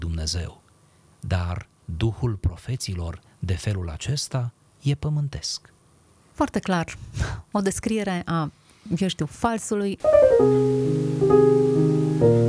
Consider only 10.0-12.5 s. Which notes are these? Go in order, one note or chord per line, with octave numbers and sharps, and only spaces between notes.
D#5
D5
C5
A#4
C3 G#4
D#3
G4
C3 G#4
D#3
A#2 A#4